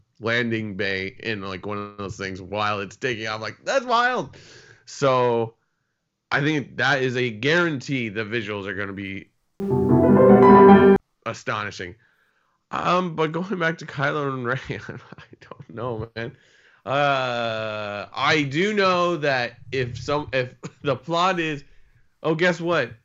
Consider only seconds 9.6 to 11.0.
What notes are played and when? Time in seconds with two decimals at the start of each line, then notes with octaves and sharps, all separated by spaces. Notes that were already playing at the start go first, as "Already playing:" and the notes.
Already playing: G3
9.70 B2
9.89 B2 E4
10.03 B4
10.09 G3
10.16 C5
10.29 G3 F#5
10.42 B5
10.49 G3
10.55 B5
10.68 G3 G5